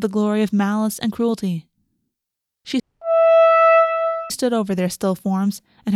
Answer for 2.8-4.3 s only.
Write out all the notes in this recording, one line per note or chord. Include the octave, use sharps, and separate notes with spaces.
E5